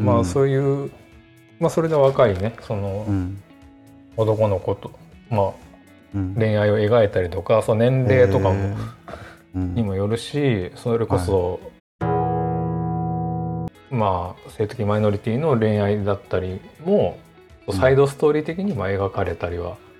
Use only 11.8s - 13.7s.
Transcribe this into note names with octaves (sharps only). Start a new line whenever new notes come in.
E2 A#2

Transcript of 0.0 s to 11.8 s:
まあそういうまあそれで若いね。そのうん。男の子と、まあうん。恋愛を描いたりとかその年齢とかも、にもよるしそれこそ、